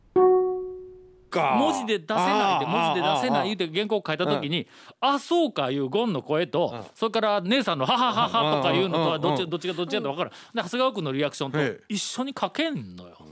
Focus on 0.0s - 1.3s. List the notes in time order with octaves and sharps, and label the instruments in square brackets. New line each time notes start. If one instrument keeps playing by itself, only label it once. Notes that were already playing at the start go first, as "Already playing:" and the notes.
[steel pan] F#4